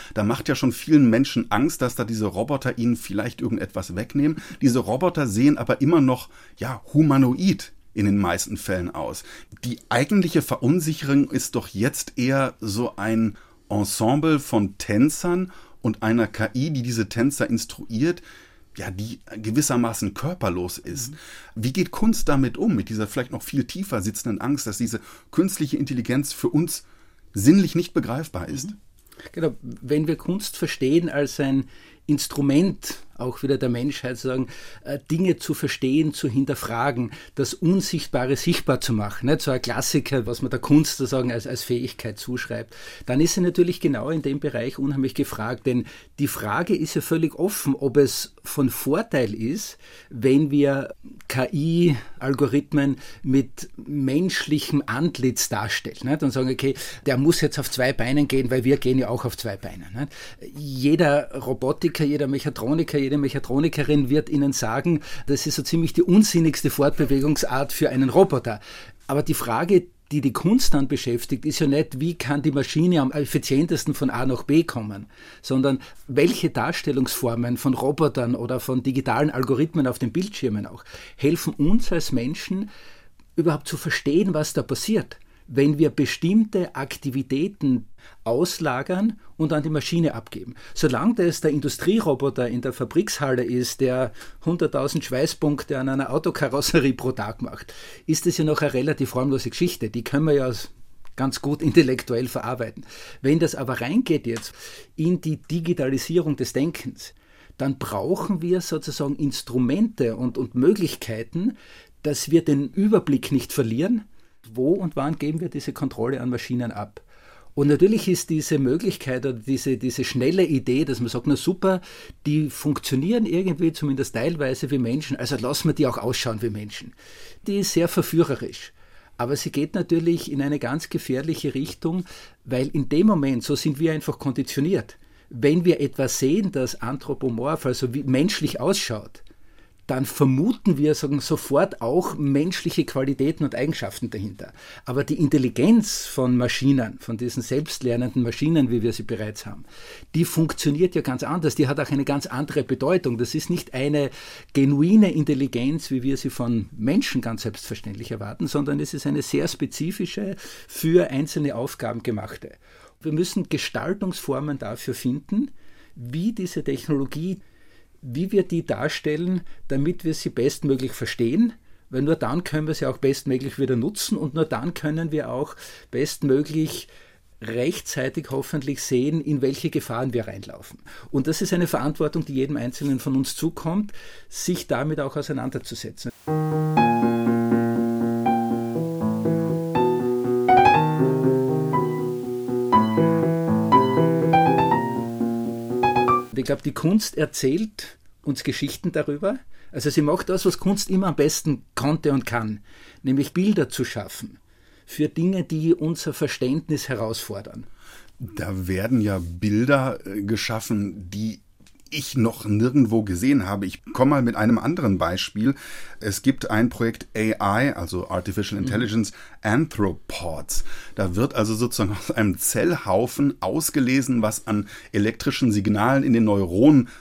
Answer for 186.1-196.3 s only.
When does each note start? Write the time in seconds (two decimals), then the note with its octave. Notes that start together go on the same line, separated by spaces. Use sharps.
186.27 D#3
186.51 D#3
186.77 A#2 G#5
187.02 A#2
187.26 A#2
187.51 A#2
187.76 A#2
188.01 A#2
188.26 A#2 G5
188.51 A#2
188.75 E3
189.01 A2
189.25 E3
189.50 E3
189.75 B2 A5
190.00 B2
190.24 B2
190.48 B2 F#5
190.57 G5
190.65 G#5
190.73 D#3 A5
190.99 C3
191.23 C3
191.48 D#3
191.73 B2 B5
191.98 B2
192.23 B2
192.48 B2
192.72 A2 B5
192.97 E3
193.23 E3
193.48 A2
193.72 C3 B5
193.97 E3
194.22 E3
194.33 G5
194.46 C3 G#5
194.58 A5
194.71 A#2 A#5
194.96 A#2
195.20 A#2
195.46 A#2
195.70 B2
195.83 G#5
195.95 B2 G#5
196.08 D6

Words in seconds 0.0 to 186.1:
Da macht ja schon vielen Menschen Angst, dass da diese Roboter ihnen vielleicht irgendetwas wegnehmen. Diese Roboter sehen aber immer noch, ja, humanoid in den meisten Fällen aus. Die eigentliche Verunsicherung ist doch jetzt eher so ein Ensemble von Tänzern und einer KI, die diese Tänzer instruiert, ja, die gewissermaßen körperlos ist. Mhm. Wie geht Kunst damit um, mit dieser vielleicht noch viel tiefer sitzenden Angst, dass diese künstliche Intelligenz für uns sinnlich nicht begreifbar ist? Mhm. Genau, wenn wir Kunst verstehen als ein Instrument auch wieder der Menschheit sagen, äh, Dinge zu verstehen, zu hinterfragen, das Unsichtbare sichtbar zu machen. So ein Klassiker, was man der Kunst sozusagen als, als Fähigkeit zuschreibt. Dann ist sie natürlich genau in dem Bereich unheimlich gefragt, denn die Frage ist ja völlig offen, ob es von Vorteil ist, wenn wir KI-Algorithmen mit menschlichem Antlitz darstellen und sagen, okay, der muss jetzt auf zwei Beinen gehen, weil wir gehen ja auch auf zwei Beinen. Nicht? Jeder Robotiker, jeder Mechatroniker, jede Mechatronikerin wird Ihnen sagen, das ist so ziemlich die unsinnigste Fortbewegungsart für einen Roboter. Aber die Frage, die die Kunst dann beschäftigt, ist ja nicht, wie kann die Maschine am effizientesten von A nach B kommen, sondern welche Darstellungsformen von Robotern oder von digitalen Algorithmen auf den Bildschirmen auch helfen uns als Menschen überhaupt zu verstehen, was da passiert wenn wir bestimmte Aktivitäten auslagern und an die Maschine abgeben. Solange das der Industrieroboter in der Fabrikshalle ist, der 100.000 Schweißpunkte an einer Autokarosserie pro Tag macht, ist das ja noch eine relativ formlose Geschichte. Die können wir ja ganz gut intellektuell verarbeiten. Wenn das aber reingeht jetzt in die Digitalisierung des Denkens, dann brauchen wir sozusagen Instrumente und, und Möglichkeiten, dass wir den Überblick nicht verlieren, wo und wann geben wir diese Kontrolle an Maschinen ab. Und natürlich ist diese Möglichkeit oder diese, diese schnelle Idee, dass man sagt, na super, die funktionieren irgendwie zumindest teilweise wie Menschen, also lassen wir die auch ausschauen wie Menschen. Die ist sehr verführerisch. Aber sie geht natürlich in eine ganz gefährliche Richtung, weil in dem Moment, so sind wir einfach konditioniert, wenn wir etwas sehen, das anthropomorph, also wie menschlich ausschaut, dann vermuten wir sagen, sofort auch menschliche Qualitäten und Eigenschaften dahinter. Aber die Intelligenz von Maschinen, von diesen selbstlernenden Maschinen, wie wir sie bereits haben, die funktioniert ja ganz anders. Die hat auch eine ganz andere Bedeutung. Das ist nicht eine genuine Intelligenz, wie wir sie von Menschen ganz selbstverständlich erwarten, sondern es ist eine sehr spezifische, für einzelne Aufgaben gemachte. Wir müssen Gestaltungsformen dafür finden, wie diese Technologie wie wir die darstellen, damit wir sie bestmöglich verstehen, weil nur dann können wir sie auch bestmöglich wieder nutzen und nur dann können wir auch bestmöglich rechtzeitig hoffentlich sehen, in welche Gefahren wir reinlaufen. Und das ist eine Verantwortung, die jedem Einzelnen von uns zukommt, sich damit auch auseinanderzusetzen.